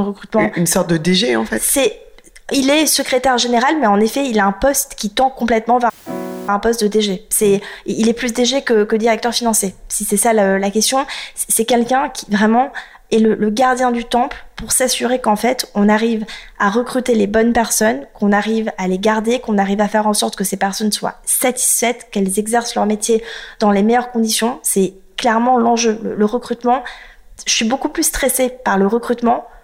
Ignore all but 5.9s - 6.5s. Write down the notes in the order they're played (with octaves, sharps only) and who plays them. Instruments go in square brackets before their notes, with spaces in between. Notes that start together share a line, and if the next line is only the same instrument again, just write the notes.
[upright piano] F#3 B3 E4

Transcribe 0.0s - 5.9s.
recrutement. Une sorte de DG en fait? C'est il est secrétaire général, mais en effet, il a un poste qui tend complètement vers